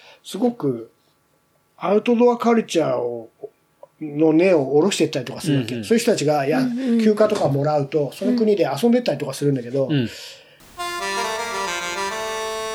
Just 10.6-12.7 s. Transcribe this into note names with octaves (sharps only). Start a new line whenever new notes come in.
F4
G3
A#3
A3
A#3
G3
F3
F3
G3
A3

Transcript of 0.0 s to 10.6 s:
すごくアウトドアカルチャーを、の根を下ろしていったりとかするわけ。うんうんそういう人たちが、いや、休暇とかもらうと、その国で遊んでったりとかするんだけど、うん。